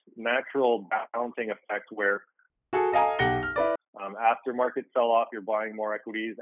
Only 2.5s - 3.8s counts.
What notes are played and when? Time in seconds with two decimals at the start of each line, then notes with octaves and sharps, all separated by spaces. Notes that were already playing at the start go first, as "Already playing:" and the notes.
2.73 F#4 G#4 A4
2.92 A4 D#5 F5 G#5 A#5
3.19 B1 G4 F#5 A#6 G7
3.43 F6
3.56 E4 B4 D5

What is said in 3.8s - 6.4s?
um, after markets sell off, you're buying more equities.